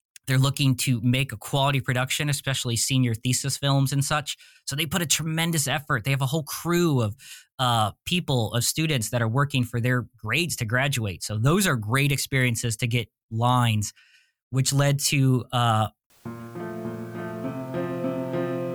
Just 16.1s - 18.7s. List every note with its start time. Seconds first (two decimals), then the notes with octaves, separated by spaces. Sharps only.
16.25 A#2
16.55 F3 A3
16.85 A#2
17.15 F3 A3
17.44 C3
17.74 F3 C4
18.04 C3
18.33 F3 C4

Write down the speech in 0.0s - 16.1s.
they're looking to make a quality production, especially senior thesis films and such. So they put a tremendous effort. They have a whole crew of uh, people, of students that are working for their grades to graduate. So those are great experiences to get lines, which led to uh,